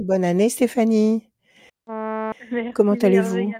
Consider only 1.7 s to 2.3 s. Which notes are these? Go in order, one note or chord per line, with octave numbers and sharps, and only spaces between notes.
A3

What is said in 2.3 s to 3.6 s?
Comment allez-vous?